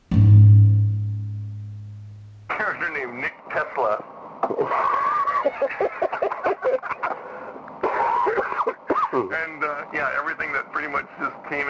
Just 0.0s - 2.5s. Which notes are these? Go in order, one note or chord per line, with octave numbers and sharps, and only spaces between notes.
G#2 C#4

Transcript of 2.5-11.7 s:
character named Nick Tesla. and uh, yeah, everything that pretty much just came